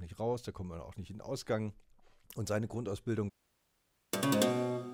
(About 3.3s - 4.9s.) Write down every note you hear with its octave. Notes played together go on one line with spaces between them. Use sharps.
G2
C#3
G#2
B2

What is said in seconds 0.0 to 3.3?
nicht raus, da kommt man auch nicht in den Ausgang. Und seine Grundausbildung